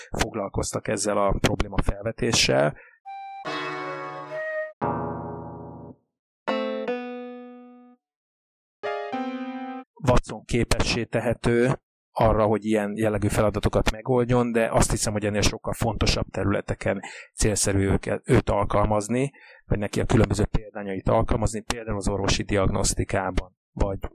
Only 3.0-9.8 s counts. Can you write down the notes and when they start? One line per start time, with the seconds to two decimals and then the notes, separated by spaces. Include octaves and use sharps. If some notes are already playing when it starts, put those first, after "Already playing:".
3.06 G5
3.45 B2 D3 F#4 C#6
3.81 C#5
4.28 D#5
4.82 E2 A#2 C#3
6.48 A3 C4
6.88 B3
8.83 G#4 D5 D#5 F5 G#5
9.12 B3 C4 G5